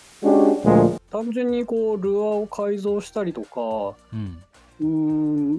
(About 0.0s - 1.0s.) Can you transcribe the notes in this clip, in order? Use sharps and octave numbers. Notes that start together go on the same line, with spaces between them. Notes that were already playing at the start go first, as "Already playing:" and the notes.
G#3 C#4 D4 F#4 G4
D2 A#2 F3 G#3 A3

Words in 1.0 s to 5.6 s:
単純にこうルアーを改造したりとかうん。